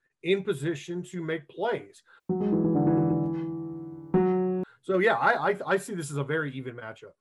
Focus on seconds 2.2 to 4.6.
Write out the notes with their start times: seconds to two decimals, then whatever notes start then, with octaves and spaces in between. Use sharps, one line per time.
2.29 F#3
2.40 G#3
2.52 E3
2.64 E3
2.75 D3
2.87 E3
2.98 E3
3.10 E3
4.14 F#3